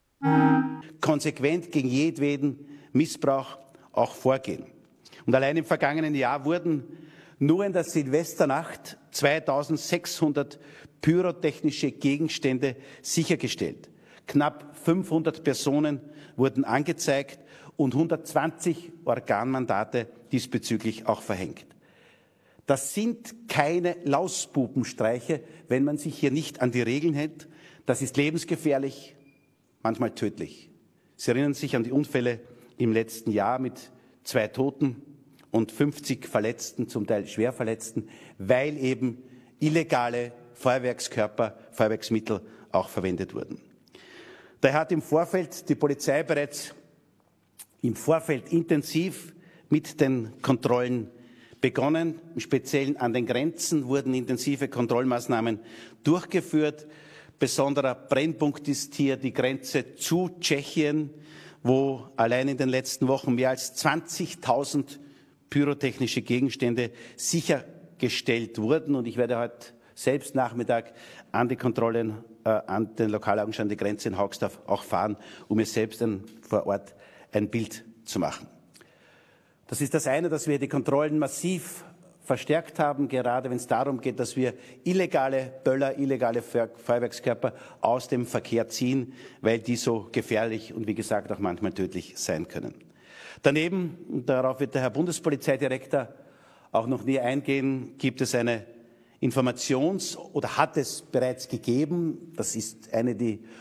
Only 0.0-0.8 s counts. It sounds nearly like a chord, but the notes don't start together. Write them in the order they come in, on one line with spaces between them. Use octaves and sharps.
C#4 D#3 D#4 C4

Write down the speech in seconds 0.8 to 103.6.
konsequent gegen jedweden Missbrauch auch vorgehen. Und allein im vergangenen Jahr wurden nur in der Silvesternacht 2600 pyrotechnische Gegenstände sichergestellt. Knapp 500 Personen wurden angezeigt und 120 Organmandate diesbezüglich auch verhängt. Das sind keine Lausbubenstreiche, wenn man sich hier nicht an die Regeln hält. Das ist lebensgefährlich, manchmal tödlich. Sie erinnern sich an die Unfälle im letzten Jahr mit zwei Toten und 50 Verletzten, zum Teil schwer Verletzten, weil eben illegale Feuerwerkskörper, Feuerwerksmittel auch verwendet wurden. Daher hat im Vorfeld die Polizei bereits im Vorfeld intensiv mit den Kontrollen begonnen. Im Speziellen an den Grenzen wurden intensive Kontrollmaßnahmen durchgeführt. Besonderer Brennpunkt ist hier die Grenze zu Tschechien, wo allein in den letzten Wochen mehr als 20.000 pyrotechnische Gegenstände sichergestellt wurden. Und ich werde heute selbst Nachmittag an die Kontrollen äh, an den Lokalaugenschein die Grenze in Haugsdorf auch fahren, um mir selbst ein, vor Ort ein Bild zu machen. Das ist das eine, dass wir die Kontrollen massiv verstärkt haben, gerade wenn es darum geht, dass wir illegale Böller, illegale Feuerwerkskörper aus dem Verkehr ziehen, weil die so gefährlich und wie gesagt auch manchmal tödlich sein können. Daneben, darauf wird der Herr Bundespolizeidirektor auch noch nie eingehen, gibt es eine Informations- oder hat es bereits gegeben, das ist eine, die